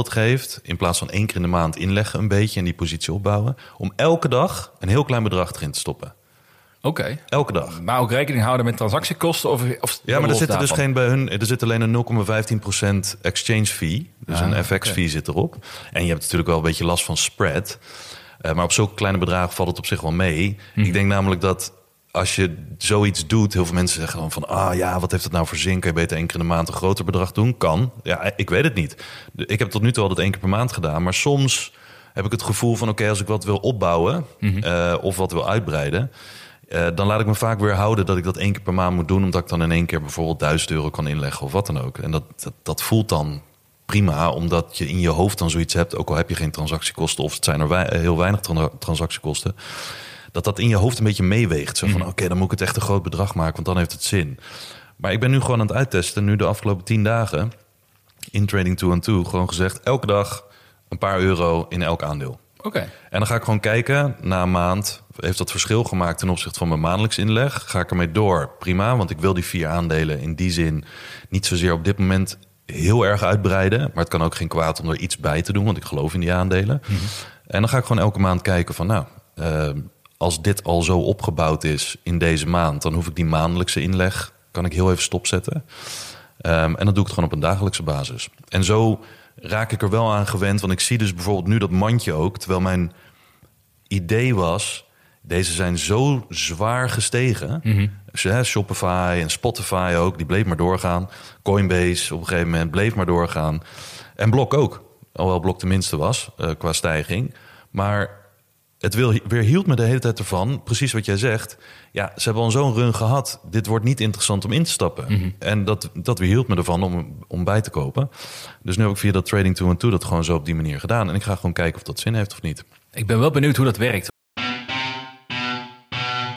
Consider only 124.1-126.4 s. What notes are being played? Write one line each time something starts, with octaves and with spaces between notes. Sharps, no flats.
B2
C3
B2
B2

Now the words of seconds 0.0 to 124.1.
het geeft. In plaats van één keer in de maand inleggen, een beetje en die positie opbouwen. Om elke dag een heel klein bedrag erin te stoppen. Oké. Elke dag. Maar ook rekening houden met transactiekosten? Of, of Ja, maar er zit er dus geen bij hun. Er zit alleen een 0,15% exchange fee. Dus Ah, een FX-fee zit erop. En je hebt natuurlijk wel een beetje last van spread. Eh, maar op zulke kleine bedragen valt het op zich wel mee. Mhm. Ik denk namelijk dat als je zoiets doet, heel veel mensen zeggen dan van, ah ja, wat heeft het nou voor zin? Kan je beter één keer in de maand een groter bedrag doen? Kan. Ja, ik weet het niet. Ik heb tot nu toe altijd één keer per maand gedaan, maar soms heb ik het gevoel van, oké, als ik wat wil opbouwen Mhm. eh, of wat wil uitbreiden, eh, dan laat ik me vaak weer houden dat ik dat één keer per maand moet doen, omdat ik dan in één keer bijvoorbeeld 1000 euro kan inleggen of wat dan ook. En dat, dat, dat voelt dan prima, omdat je in je hoofd dan zoiets hebt, ook al heb je geen transactiekosten of het zijn er wei- heel weinig tran- transactiekosten, dat dat in je hoofd een beetje meeweegt. Zo van, oké, dan moet ik het echt een groot bedrag maken, want dan heeft het zin. Maar ik ben nu gewoon aan het uittesten, nu de afgelopen tien dagen, in Trading 2 2, gewoon gezegd, elke dag een paar euro in elk aandeel. Oké. En dan ga ik gewoon kijken, na een maand, heeft dat verschil gemaakt ten opzichte van mijn maandelijks inleg? Ga ik ermee door? Prima, want ik wil die vier aandelen in die zin niet zozeer op dit moment heel erg uitbreiden. Maar het kan ook geen kwaad om er iets bij te doen, want ik geloof in die aandelen. En dan ga ik gewoon elke maand kijken van, nou, eh, als dit al zo opgebouwd is in deze maand, dan hoef ik die maandelijkse inleg, kan ik heel even stopzetten. Ehm, en dan doe ik het gewoon op een dagelijkse basis. En zo raak ik er wel aan gewend. Want ik zie dus bijvoorbeeld nu dat mandje ook. Terwijl mijn idee was... deze zijn zo zwaar gestegen. Dus, hè, Shopify en Spotify ook. Die bleef maar doorgaan. Coinbase op een gegeven moment bleef maar doorgaan. En Blok ook. Alhoewel Blok de minste was eh, qua stijging. Maar het wil, weerhield me de hele tijd ervan, precies wat jij zegt. Ja, ze hebben al zo'n run gehad. Dit wordt niet interessant om in te stappen. En dat, dat weerhield me ervan om, om bij te kopen. Dus nu heb ik via dat Trading 2 2 dat gewoon zo op die manier gedaan. En ik ga gewoon kijken of dat zin heeft of niet. Ik ben wel benieuwd hoe dat werkt.